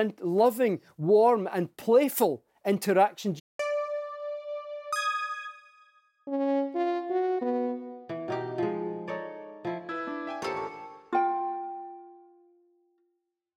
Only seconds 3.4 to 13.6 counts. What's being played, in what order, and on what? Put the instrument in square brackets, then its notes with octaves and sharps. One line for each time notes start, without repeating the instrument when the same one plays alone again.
[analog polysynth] D5
D#6 G#6
[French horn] C#4
F4
F#4
B3
[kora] E3
B2 D#4 G4
F3 G#3
D#4 A4 C#5 D5
F3 E4
[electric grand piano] E4 B4 [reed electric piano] E6 G#6
[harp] D4
[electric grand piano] E5 G5 G#5
[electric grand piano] D#2 C5 [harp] F4 G4 A#4 [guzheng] A4 C#5
[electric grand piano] A1 C#6
[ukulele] F4 G5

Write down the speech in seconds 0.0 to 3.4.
and loving, warm, and playful interactions